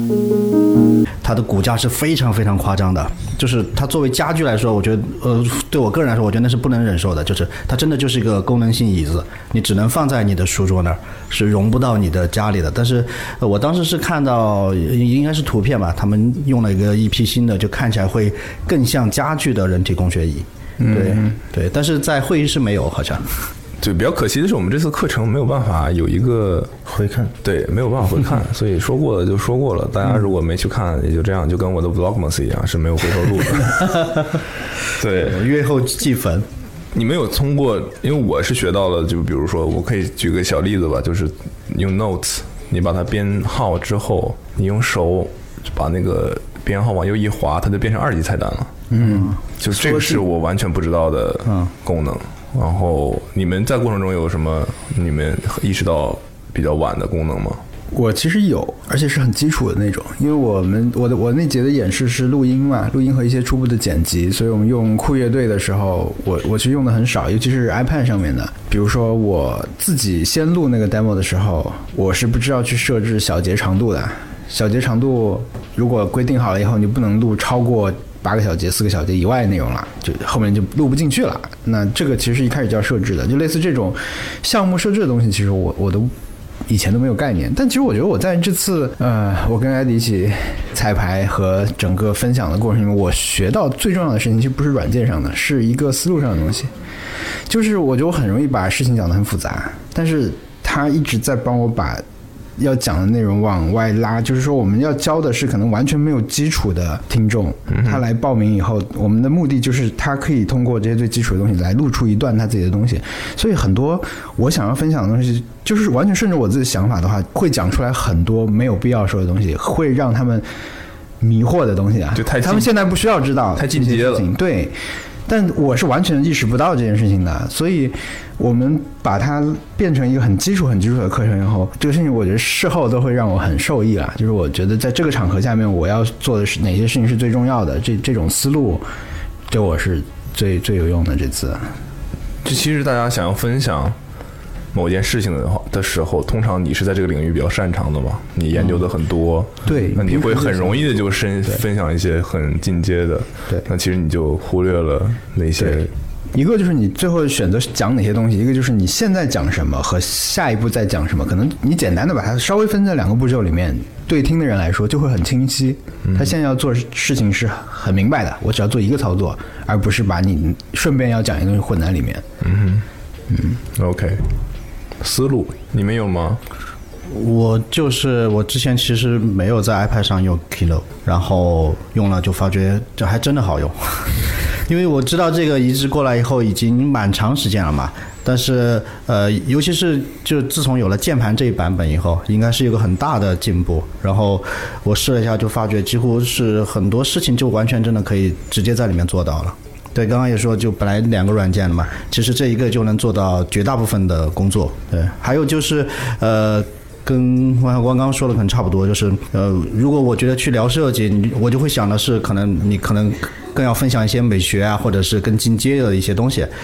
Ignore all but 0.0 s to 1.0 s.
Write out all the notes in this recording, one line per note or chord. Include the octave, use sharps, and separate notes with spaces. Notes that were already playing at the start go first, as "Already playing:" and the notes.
Already playing: A#2
G#3
G#3
D#4
A#2